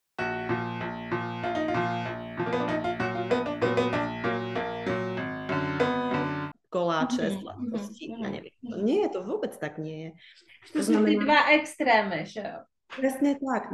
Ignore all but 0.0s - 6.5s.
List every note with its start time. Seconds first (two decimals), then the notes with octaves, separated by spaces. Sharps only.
0.18 A#1 F#4
0.49 A#2 F3
0.81 A#1
1.11 A#2 F3
1.43 A#1 F4
1.55 D#4
1.68 F4
1.74 A#2 F3
2.05 A#1
2.37 A#2 F3
2.46 A#3
2.53 B3
2.60 D4
2.68 A#1 D#4
2.84 F4
3.00 A#2 F#3 F#4
3.15 F4
3.30 A#1 B3
3.46 D4
3.61 A#2 B3
3.65 F#3
3.77 B3
3.93 A#1 D4
4.24 A#2 F#3 A#3
4.55 A#1 A#3
4.86 A#2 F#3
5.17 G#1
5.49 F#2 D3
5.80 G#1 B3
6.11 F#2 D3